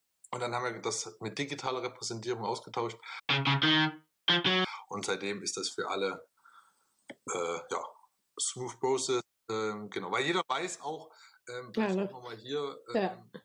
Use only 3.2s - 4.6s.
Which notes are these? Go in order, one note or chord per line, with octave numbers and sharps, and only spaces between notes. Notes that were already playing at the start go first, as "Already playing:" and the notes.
C#3
C#3
D#3
F3
F#3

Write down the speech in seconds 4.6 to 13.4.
und seitdem ist das für alle äh, ja, smooth process. Ähm, genau, weil jeder weiß auch, ähm, ja, ne? mal hier, ähm, ja.